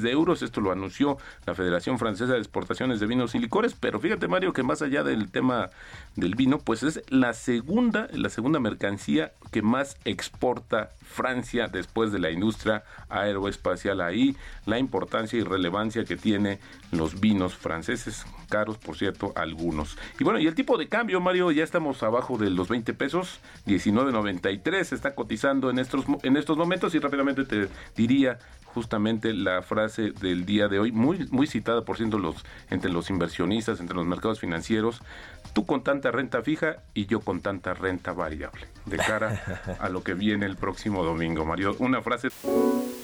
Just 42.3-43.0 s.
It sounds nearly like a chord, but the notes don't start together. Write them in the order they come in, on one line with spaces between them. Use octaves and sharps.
C#4 F#4 A4 B3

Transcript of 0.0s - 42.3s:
de euros. Esto lo anunció la Federación Francesa de Exportaciones de Vinos y Licores. Pero fíjate Mario que más allá del tema del vino pues es la segunda, la segunda mercancía que más exporta Francia después de la industria aeroespacial. Ahí la importancia y relevancia que tiene los vinos franceses, caros por cierto algunos. Y bueno, y el tipo de cambio Mario ya estamos abajo de los 20 pesos, 19.90 93 está cotizando en estos, en estos momentos y rápidamente te diría justamente la frase del día de hoy, muy, muy citada por ciento los, entre los inversionistas, entre los mercados financieros, tú con tanta renta fija y yo con tanta renta variable, de cara a lo que viene el próximo domingo, Mario. Una frase